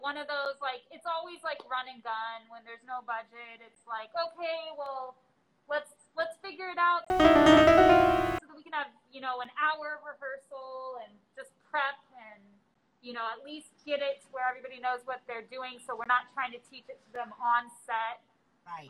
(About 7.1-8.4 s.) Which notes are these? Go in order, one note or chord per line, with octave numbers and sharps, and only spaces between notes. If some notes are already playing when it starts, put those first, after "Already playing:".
Already playing: F#4
D#4
E4
D4
D#4
E4
D#4
E4
F#4
F4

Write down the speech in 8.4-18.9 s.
so that we can have you know an hour of rehearsal and just prep and you know at least get it to where everybody knows what they're doing so we're not trying to teach it to them on set Right.